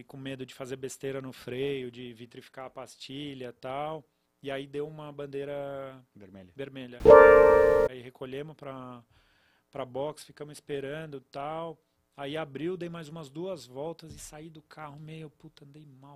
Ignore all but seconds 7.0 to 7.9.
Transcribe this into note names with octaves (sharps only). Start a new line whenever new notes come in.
A4 A#4 C5 D5